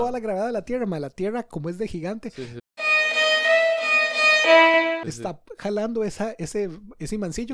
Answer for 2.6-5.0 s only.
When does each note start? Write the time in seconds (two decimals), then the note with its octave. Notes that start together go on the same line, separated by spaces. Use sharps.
2.79 D#5
3.13 D#5
3.47 E5
3.80 D#5
4.13 D#5
4.46 E4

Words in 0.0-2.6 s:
Toda la gravedad de la Tierra, mae, la Tierra, como es de gigante, Sí, sí,